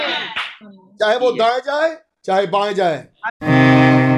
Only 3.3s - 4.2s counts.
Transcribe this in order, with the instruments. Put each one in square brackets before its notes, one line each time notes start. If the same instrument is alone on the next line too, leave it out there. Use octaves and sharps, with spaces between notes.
[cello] C3 D#3